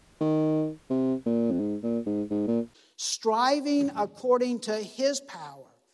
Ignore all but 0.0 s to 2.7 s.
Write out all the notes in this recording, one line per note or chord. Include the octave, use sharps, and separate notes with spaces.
D#3
C3
A#2
F2
G#2
A#2
G#2
G#2
A#2